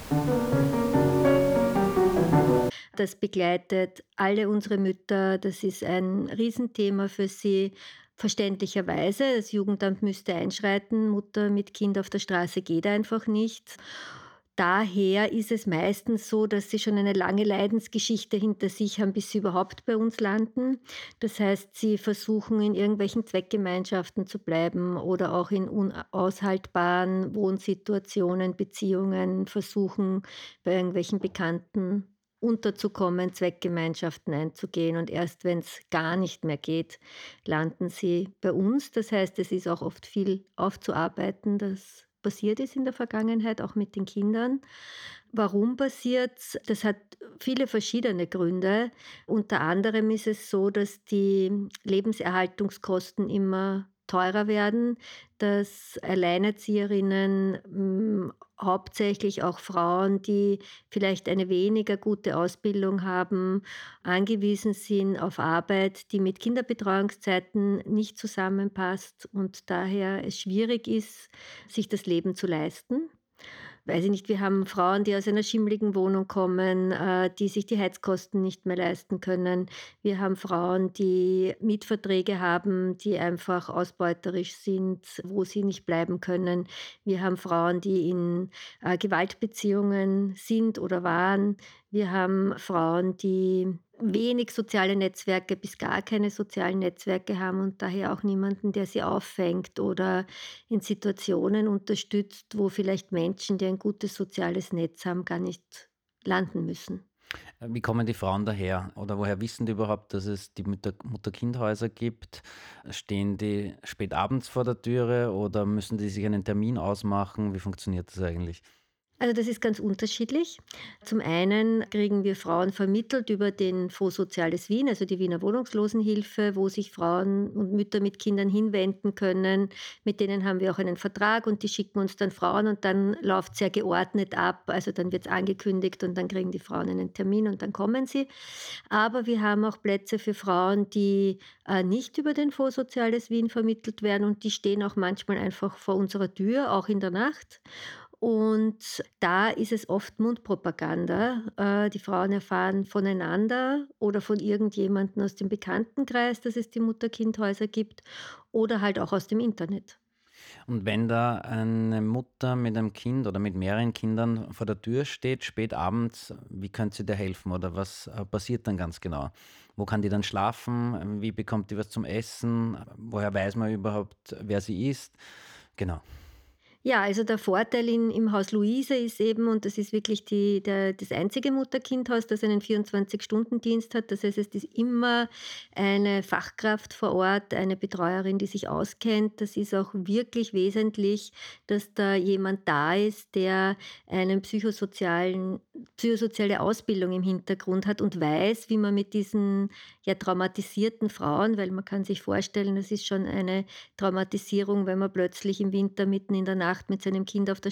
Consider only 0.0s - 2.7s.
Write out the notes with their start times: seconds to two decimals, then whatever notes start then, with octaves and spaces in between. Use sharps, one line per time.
0.11 D3 D4
0.27 B3
0.31 A#3
0.52 C#3 C#4
0.73 A#3 A#4
0.93 F#2 C#3 F#3 D4 D5
1.24 C#4 C#5
1.55 A#3 A#4
1.75 G3 G4
1.96 F#3 F#4
2.16 A#2 E3 F#3 E4
2.32 D3 D4
2.48 B2 B3